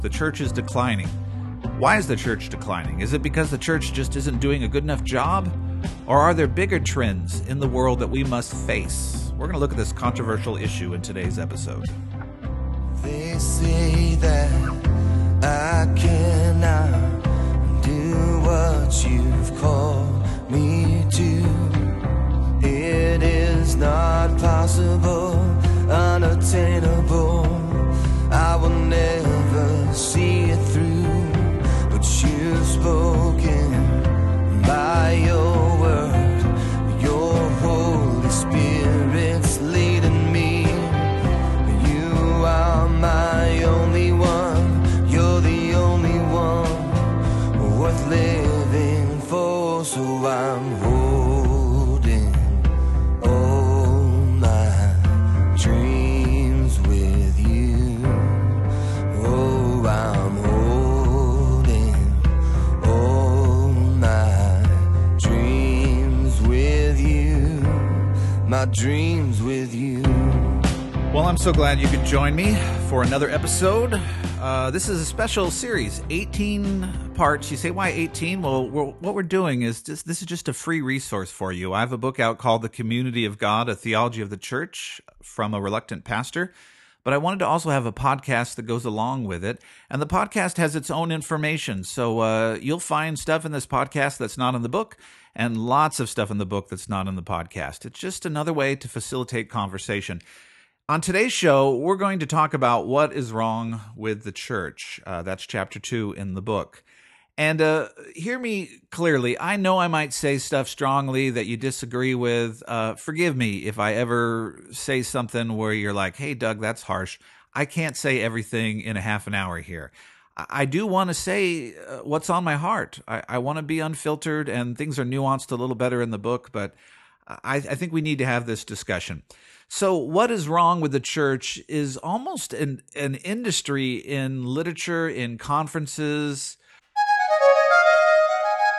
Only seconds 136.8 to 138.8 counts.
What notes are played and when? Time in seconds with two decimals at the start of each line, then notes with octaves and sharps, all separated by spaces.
136.96 G#5
137.06 G#5
137.18 F#5
137.29 D#5
137.39 C#5
137.54 D#5
137.69 F5
137.84 D#5
138.28 F#5
138.43 G#5
138.58 G#5